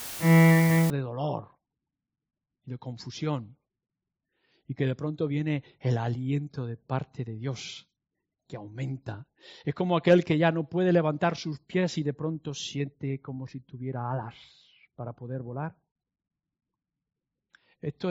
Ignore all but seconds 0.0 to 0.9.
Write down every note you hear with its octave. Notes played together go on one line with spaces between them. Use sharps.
E3